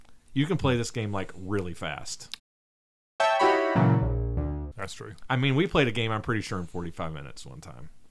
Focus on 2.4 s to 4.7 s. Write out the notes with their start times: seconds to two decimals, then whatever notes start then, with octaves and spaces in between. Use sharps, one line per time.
3.20 C#5 E5 G5 A5
3.39 D#4 E4 F#4 G4 C#5 B5
3.75 A#2 C#3 E3 F#3
4.02 A#1
4.37 D2